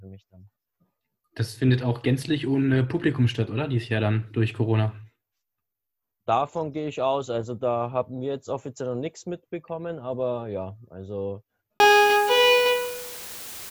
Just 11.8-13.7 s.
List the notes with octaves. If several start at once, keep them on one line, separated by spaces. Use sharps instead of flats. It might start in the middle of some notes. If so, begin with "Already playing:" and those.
Already playing: G#4
B4